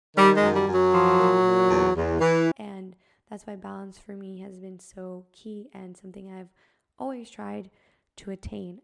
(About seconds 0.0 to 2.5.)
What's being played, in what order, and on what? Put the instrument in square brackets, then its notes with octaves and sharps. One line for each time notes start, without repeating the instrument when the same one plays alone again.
[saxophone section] D#3 G3
G#3
F#2
G3
F#2
F#3
F3
A#2
A#2
E2
E2
E3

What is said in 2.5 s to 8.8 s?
And that's why balance for me has been so key and something I've always tried to attain.